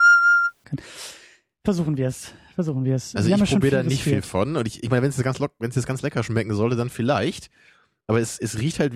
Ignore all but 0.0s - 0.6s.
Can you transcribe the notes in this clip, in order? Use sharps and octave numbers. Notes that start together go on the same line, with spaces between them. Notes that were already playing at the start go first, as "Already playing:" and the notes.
Already playing: F6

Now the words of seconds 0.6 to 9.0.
kann. Versuchen wir es. Versuchen wir es. Also Wir ich probiere da nicht viel von und ich, ich meine, wenn es ganz lock, wenn es jetzt ganz lecker schmecken sollte, dann vielleicht. Aber es, es riecht halt,